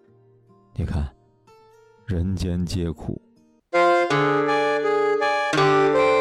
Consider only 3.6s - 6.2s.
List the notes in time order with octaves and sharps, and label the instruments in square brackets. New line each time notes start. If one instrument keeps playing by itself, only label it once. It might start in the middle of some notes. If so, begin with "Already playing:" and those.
[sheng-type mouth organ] F4 C5 F5
[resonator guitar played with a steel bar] D3 [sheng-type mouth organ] G#4
[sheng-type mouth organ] D5 G#5
G#4
D5 G#5
[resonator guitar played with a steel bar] D#3
[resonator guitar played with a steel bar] D3 [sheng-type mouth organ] G4
[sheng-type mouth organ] C5 G5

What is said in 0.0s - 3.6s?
你看，人间皆苦，